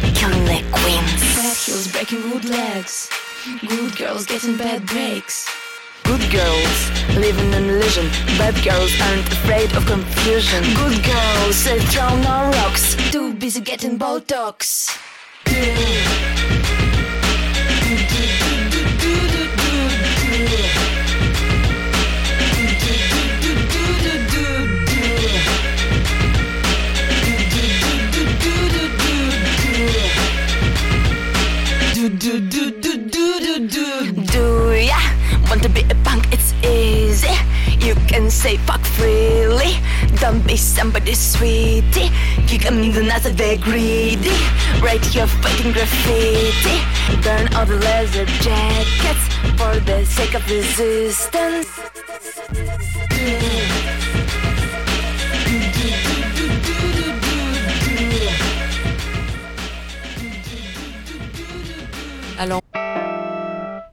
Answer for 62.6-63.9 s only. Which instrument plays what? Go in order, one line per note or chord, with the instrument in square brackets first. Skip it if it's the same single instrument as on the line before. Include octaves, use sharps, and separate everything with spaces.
[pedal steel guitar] G3 G4 A4 [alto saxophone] E5
[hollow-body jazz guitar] F3 D#4 F4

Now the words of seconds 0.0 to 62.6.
killing like queens. Bad heels breaking good legs. Good girls getting bad breaks. Good girls living in illusion. Bad girls aren't afraid of confusion. Good girls they throw no rocks. Too busy getting Botox. Do ya want to be a say fuck freely. Don't be somebody sweetie. Kick them in the if they're greedy. Write your fighting graffiti. Burn all the leather jackets for the sake of resistance. Alors